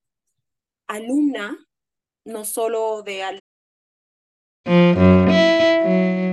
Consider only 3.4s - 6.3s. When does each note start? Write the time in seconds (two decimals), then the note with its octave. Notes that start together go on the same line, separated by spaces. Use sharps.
4.68 F3
4.98 F#2
5.30 E4
5.81 F#3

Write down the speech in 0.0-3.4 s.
alumna, no solo de,